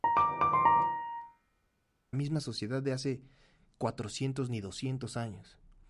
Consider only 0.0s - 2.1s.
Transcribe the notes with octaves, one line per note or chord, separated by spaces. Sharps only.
A#5
D6
D6
C6
A#5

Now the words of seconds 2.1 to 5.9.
misma sociedad de hace 400 ni 200 años.